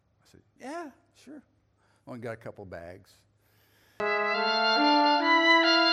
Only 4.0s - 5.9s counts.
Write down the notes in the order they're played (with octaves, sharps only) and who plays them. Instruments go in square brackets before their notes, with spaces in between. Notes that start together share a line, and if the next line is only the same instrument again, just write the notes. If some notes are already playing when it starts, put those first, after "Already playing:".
Already playing: [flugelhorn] G#3 [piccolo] E5
[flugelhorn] A3 [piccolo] F5
[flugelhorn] D4
[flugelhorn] E4 [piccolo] B5
[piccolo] F5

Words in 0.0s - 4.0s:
I said, "Yeah, sure." Only got a couple bags.